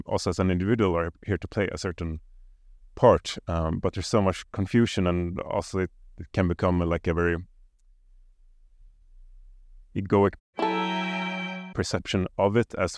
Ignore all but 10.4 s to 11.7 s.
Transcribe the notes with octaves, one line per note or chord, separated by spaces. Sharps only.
F#3 E4 A4 E5 G5 G#5 A#5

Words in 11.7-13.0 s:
perception of it as